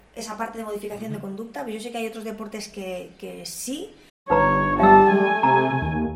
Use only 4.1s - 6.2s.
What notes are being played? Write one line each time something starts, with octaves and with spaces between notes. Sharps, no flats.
G1 D#4 B4 C#5 A#5
G3 E5 A5 E6
G3 A3 G#5
C3 A#5
D#2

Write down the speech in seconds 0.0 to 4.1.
esa parte de modificación de conducta? Yo sé que hay otros deportes que, que sí